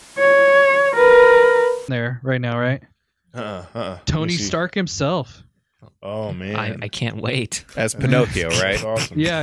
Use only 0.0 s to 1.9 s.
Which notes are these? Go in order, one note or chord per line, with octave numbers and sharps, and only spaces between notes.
C#5
A#4 B4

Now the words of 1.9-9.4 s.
there right now, right? uh-uh, uh-uh. Let Tony. Stark himself. Oh man, I, I can't wait. As Pinocchio, right? Awesome. Yeah,